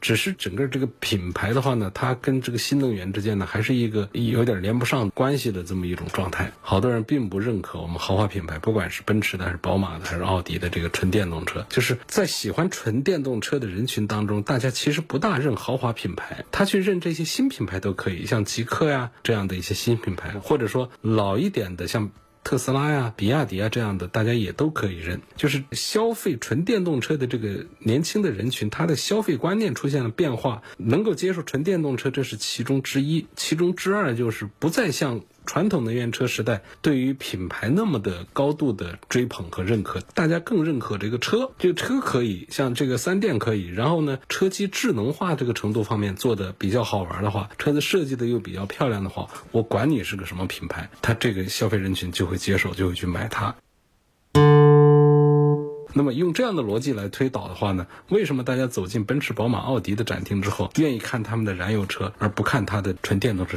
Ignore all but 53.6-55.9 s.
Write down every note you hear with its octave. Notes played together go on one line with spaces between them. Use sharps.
D3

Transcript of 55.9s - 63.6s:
那么用这样的逻辑来推导的话呢，为什么大家走进奔驰、宝马、奥迪的展厅之后，愿意看他们的燃油车而不看它的纯电动车？